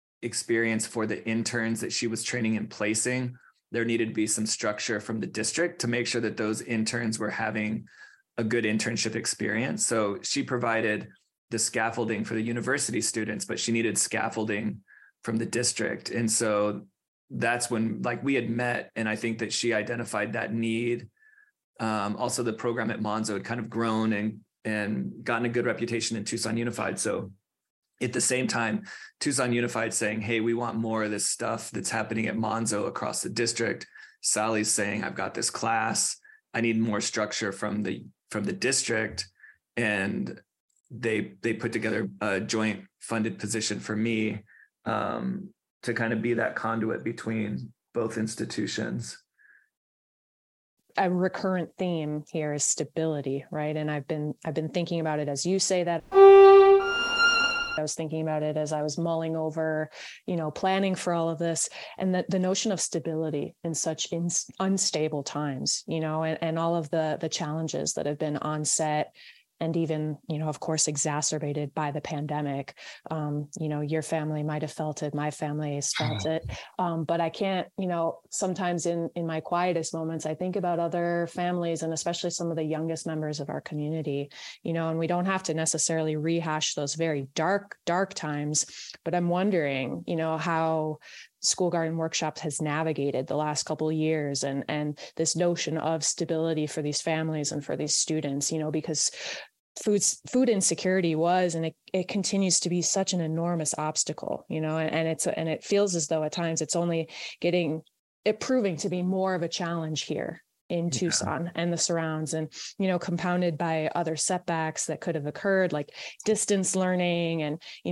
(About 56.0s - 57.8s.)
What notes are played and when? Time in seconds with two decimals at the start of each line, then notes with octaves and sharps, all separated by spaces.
56.14 G4
56.83 F6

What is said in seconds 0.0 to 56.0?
experience for the interns that she was training and placing, there needed to be some structure from the district to make sure that those interns were having a good internship experience. So she provided the scaffolding for the university students, but she needed scaffolding from the district. And so that's when like we had met and I think that she identified that need. Um, also the program at Manzo had kind of grown and and gotten a good reputation in Tucson Unified. So at the same time, Tucson Unified saying, Hey, we want more of this stuff that's happening at Manzo across the district. Sally's saying, I've got this class. I need more structure from the from the district. And they they put together a joint funded position for me um, to kind of be that conduit between both institutions. A recurrent theme here is stability right? And i've been i've been thinking about it as you say that.